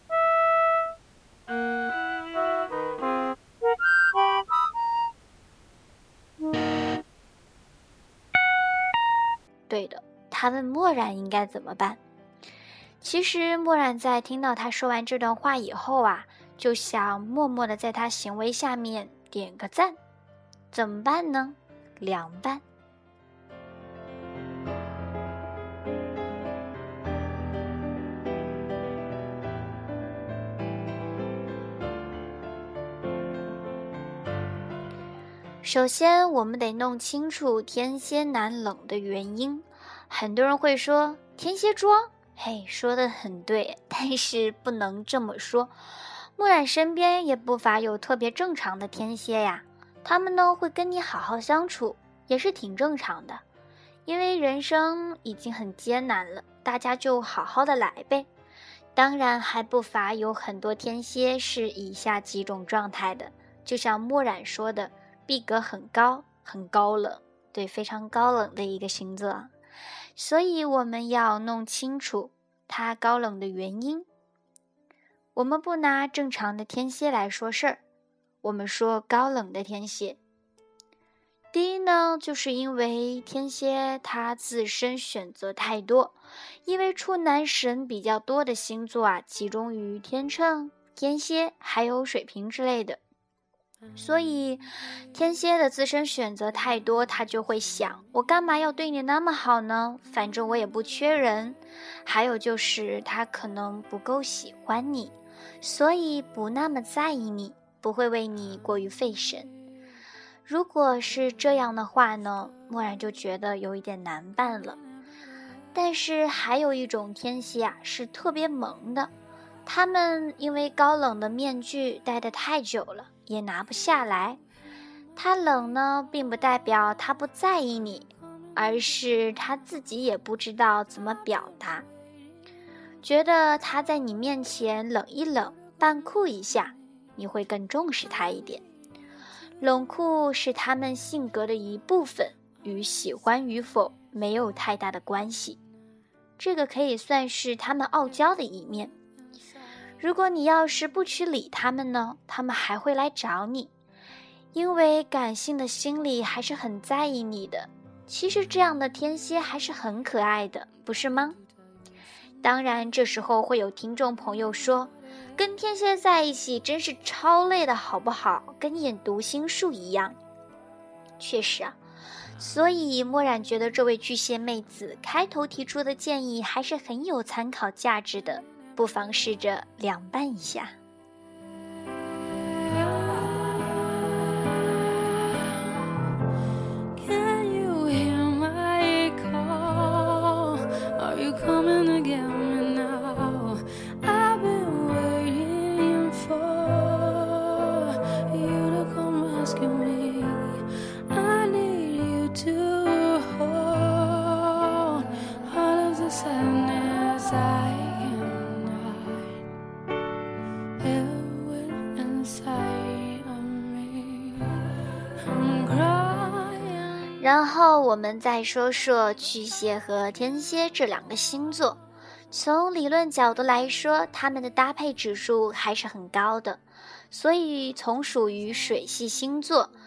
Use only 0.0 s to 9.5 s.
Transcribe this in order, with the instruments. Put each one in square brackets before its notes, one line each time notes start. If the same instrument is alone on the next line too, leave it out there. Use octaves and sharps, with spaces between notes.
[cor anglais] E5
[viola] A#3 [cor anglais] F#5
[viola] E4
[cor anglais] F#4 [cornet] E5
[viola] D#3 [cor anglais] D#4 [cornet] B4
[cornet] C4 [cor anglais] F4 [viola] G#4
[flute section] A#4 F#5
F6 G6
G4 G5 B5 C#6
B5 D#6 E6
A#5
[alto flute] D#4
[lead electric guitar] A#3 F#4
[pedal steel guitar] F#5
A#5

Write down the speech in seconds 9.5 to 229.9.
对的。他问墨染应该怎么办？其实墨染在听到他说完这段话以后啊，就想默默的在他行为下面点个赞。怎么办呢？凉拌。首先，我们得弄清楚天蝎男冷的原因。很多人会说天蝎装，嘿，说的很对，但是不能这么说。木染身边也不乏有特别正常的天蝎呀，他们呢会跟你好好相处，也是挺正常的。因为人生已经很艰难了，大家就好好的来呗。当然还不乏有很多天蝎是以下几种状态的，就像墨染说的，逼格很高，很高冷，对，非常高冷的一个星座。所以我们要弄清楚他高冷的原因。我们不拿正常的天蝎来说事儿，我们说高冷的天蝎。第一呢，就是因为天蝎他自身选择太多，因为处男神比较多的星座啊，集中于天秤、天蝎还有水瓶之类的。所以，天蝎的自身选择太多，他就会想：我干嘛要对你那么好呢？反正我也不缺人。还有就是，他可能不够喜欢你，所以不那么在意你，不会为你过于费神。如果是这样的话呢，默然就觉得有一点难办了。但是还有一种天蝎啊，是特别萌的。他们因为高冷的面具戴得太久了，也拿不下来。他冷呢，并不代表他不在意你，而是他自己也不知道怎么表达。觉得他在你面前冷一冷，扮酷一下，你会更重视他一点。冷酷是他们性格的一部分，与喜欢与否没有太大的关系。这个可以算是他们傲娇的一面。如果你要是不去理他们呢，他们还会来找你，因为感性的心里还是很在意你的。其实这样的天蝎还是很可爱的，不是吗？当然，这时候会有听众朋友说：“跟天蝎在一起真是超累的，好不好？跟演读心术一样。”确实啊，所以墨染觉得这位巨蟹妹子开头提出的建议还是很有参考价值的，不妨试着凉拌一下。我们再说说巨蟹和天蝎这两个星座。从理论角度来说，他们的搭配指数还是很高的，所以从属于水系星座，